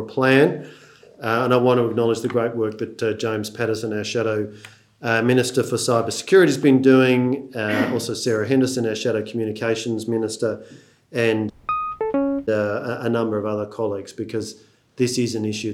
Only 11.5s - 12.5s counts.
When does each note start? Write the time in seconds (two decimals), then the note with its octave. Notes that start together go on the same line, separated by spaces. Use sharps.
11.69 D#6
12.01 A4
12.14 C#4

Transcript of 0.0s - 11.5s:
a plan. Uh, and I want to acknowledge the great work that uh, James Paterson, our shadow uh, Minister for Cyber Security, has been doing. Uh, also, Sarah Henderson, our Shadow Communications Minister, and